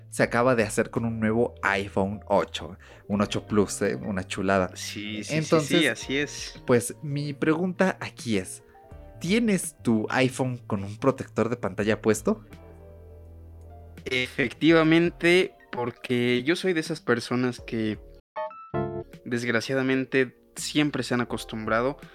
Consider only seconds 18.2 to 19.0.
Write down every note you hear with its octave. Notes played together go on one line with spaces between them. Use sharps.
D#5 A5 C#6
E6
C#2 G2 F4 A4 E5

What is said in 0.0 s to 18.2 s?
se acaba de hacer con un nuevo iPhone 8, un 8 Plus, ¿eh? una chulada. Sí, sí, Entonces, sí, así es. Pues mi pregunta aquí es, ¿tienes tu iPhone con un protector de pantalla puesto? Efectivamente, porque yo soy de esas personas que